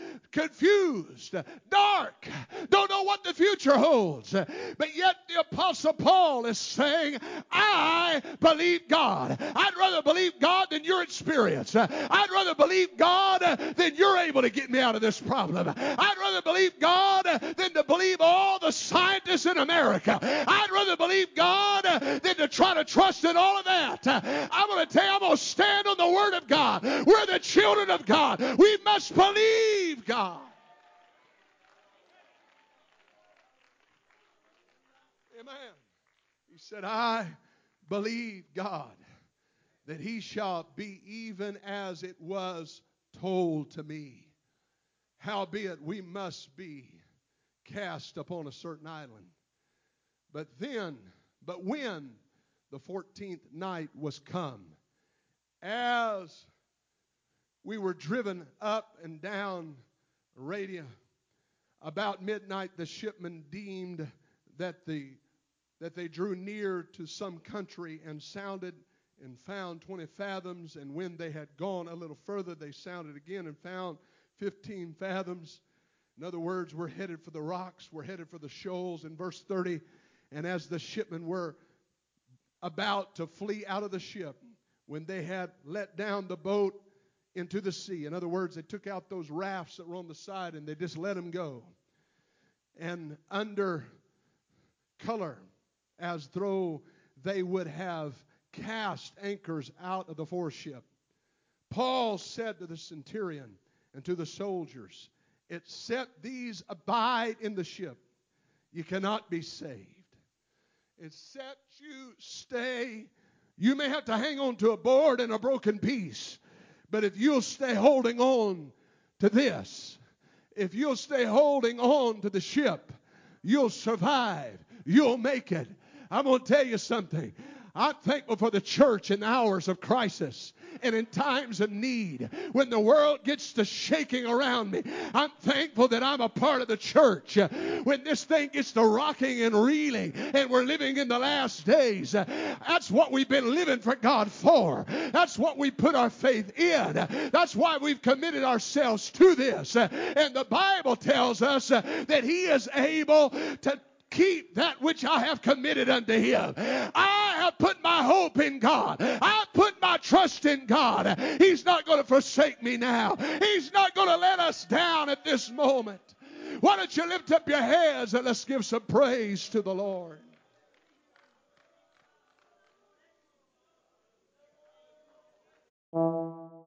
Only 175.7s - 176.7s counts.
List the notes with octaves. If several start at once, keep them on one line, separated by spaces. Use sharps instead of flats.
E3